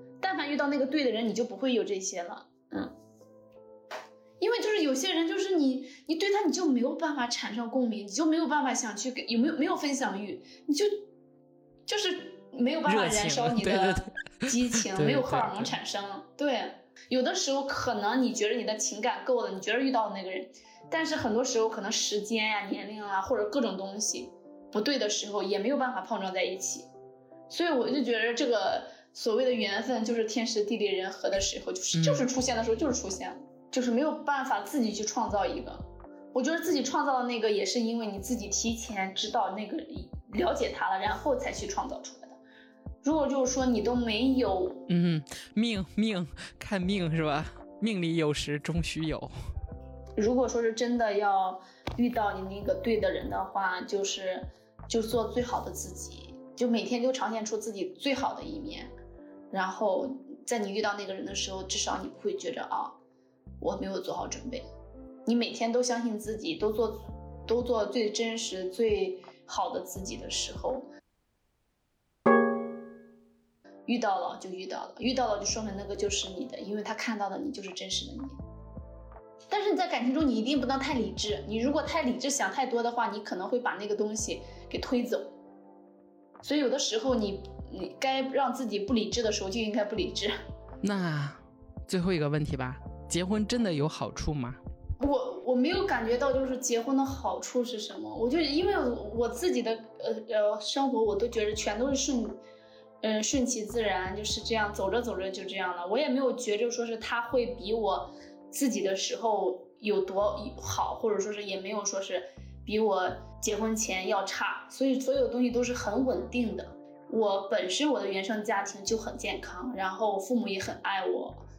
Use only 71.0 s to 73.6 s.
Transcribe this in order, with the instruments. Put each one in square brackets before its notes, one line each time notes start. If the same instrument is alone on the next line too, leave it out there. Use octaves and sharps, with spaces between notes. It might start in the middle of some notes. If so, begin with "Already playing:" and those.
[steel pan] A#3 G4 G#4 C#5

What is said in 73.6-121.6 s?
遇到了就遇到了，遇到了就说明那个就是你的，因为他看到的你就是真实的你。但是你在感情中，你一定不能太理智。你如果太理智，想太多的话，你可能会把那个东西给推走。所以有的时候，你你该让自己不理智的时候，就应该不理智。那最后一个问题吧，结婚真的有好处吗？我我没有感觉到，就是结婚的好处是什么。我就因为我自己的呃呃生活，我都觉得全都是顺，嗯顺其自然，就是这样走着走着就这样了。我也没有觉着说是他会比我。自己的时候有多好，或者说是也没有说是比我结婚前要差，所以所有东西都是很稳定的。我本身我的原生家庭就很健康，然后父母也很爱我，